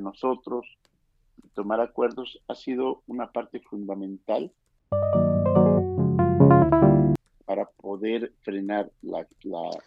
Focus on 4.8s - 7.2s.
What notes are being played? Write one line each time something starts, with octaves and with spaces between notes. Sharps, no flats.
G2 D5
D#5
D#3 F#3 A#3 D5
G2
C5
D#3 F#3 A#3 D5
G#4
F#2 F#4
C#3 F3 G#3
F#2 F4
C#3 F3 G#3
F4
D2 E4
E4
D3 G3 A#3 F4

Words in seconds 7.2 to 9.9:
para poder frenar la, la,